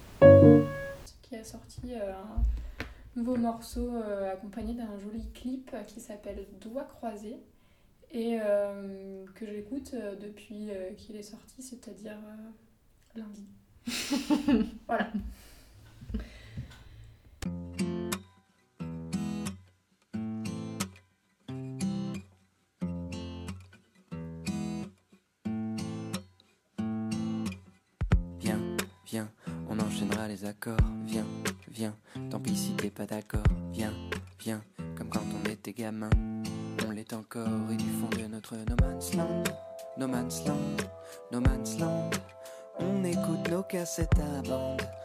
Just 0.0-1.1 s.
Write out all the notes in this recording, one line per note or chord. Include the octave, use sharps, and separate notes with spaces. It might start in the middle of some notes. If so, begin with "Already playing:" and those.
G1 C#5
D3 A#3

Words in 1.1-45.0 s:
qui a sorti un nouveau morceau accompagné d'un joli clip qui s'appelle Doigts croisés et euh, que j'écoute euh, depuis euh, qu'il est sorti, c'est-à-dire euh, lundi. voilà. Viens, viens, on enchaînera les accords. Viens, viens, tant pis si t'es pas d'accord. Viens, viens, comme quand on était gamin. L'est encore et du fond de notre no man's land, no man's land, no man's land. On écoute nos cassettes à bande